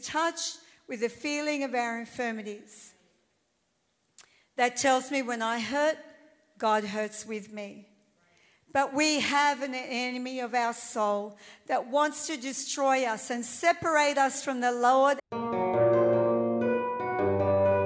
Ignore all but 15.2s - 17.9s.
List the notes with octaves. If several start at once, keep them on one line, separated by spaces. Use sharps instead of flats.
A#3
F#3
A#2
C5
A#3
B4
F#4
G2
G3
B4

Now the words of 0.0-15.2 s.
touched with the feeling of our infirmities. That tells me when I hurt, God hurts with me. But we have an enemy of our soul that wants to destroy us and separate us from the Lord